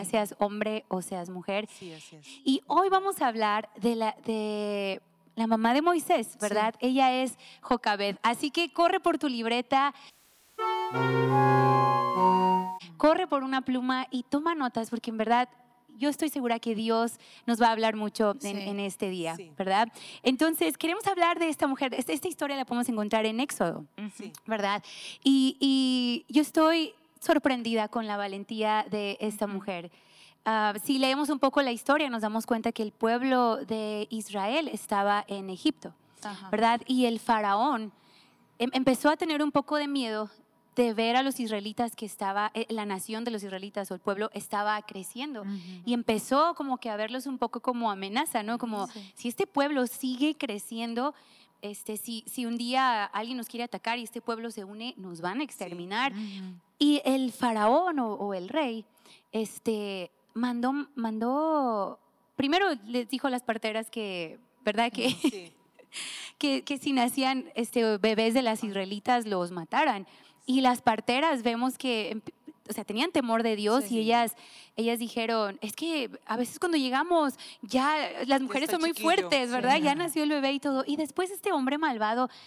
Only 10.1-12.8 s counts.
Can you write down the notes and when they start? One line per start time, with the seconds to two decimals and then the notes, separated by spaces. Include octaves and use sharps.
10.59 F#4 A4
10.94 C3 F#4 A#4
11.31 B2 C#5 G#5 C6
12.16 F#3 A#5